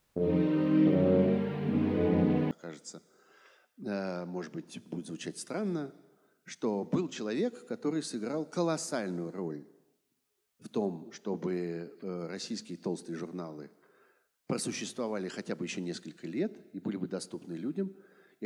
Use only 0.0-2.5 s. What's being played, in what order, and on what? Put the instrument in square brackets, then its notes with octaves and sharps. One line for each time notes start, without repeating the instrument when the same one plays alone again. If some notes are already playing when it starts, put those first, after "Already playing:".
[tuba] F2 [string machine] D#3 G3 C4 D#4
[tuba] F#2 [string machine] D3 G3 A#3
[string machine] F#2 D#3 G#3 B3
[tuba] F2